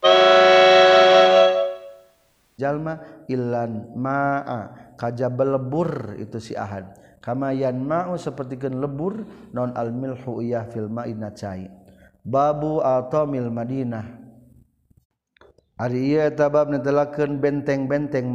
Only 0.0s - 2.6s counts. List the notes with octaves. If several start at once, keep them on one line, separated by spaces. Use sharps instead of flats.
F#4 C#5 E5